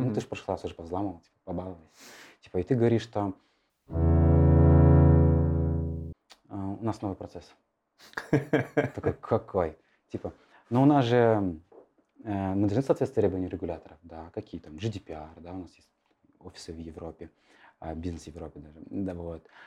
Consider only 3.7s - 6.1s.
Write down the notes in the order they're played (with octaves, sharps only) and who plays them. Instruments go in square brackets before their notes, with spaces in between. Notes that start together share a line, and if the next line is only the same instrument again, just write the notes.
[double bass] E2 C#3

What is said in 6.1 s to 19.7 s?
э, у нас новый процесс. Такой, какой? Типа, ну у нас же э, мы должны соответствовать требованиям регуляторов, да, какие там, GDPR, да, у нас есть офисы в Европе, а, бизнес в Европе даже, да, вот,